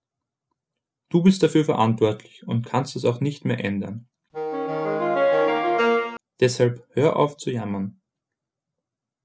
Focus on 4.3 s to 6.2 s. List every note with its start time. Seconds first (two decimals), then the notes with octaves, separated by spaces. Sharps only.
4.35 D#3
4.51 C#4
4.67 D#3
4.84 G#3
4.99 F4
5.15 C#4
5.32 D#3
5.47 A#3
5.62 F4
5.79 A#3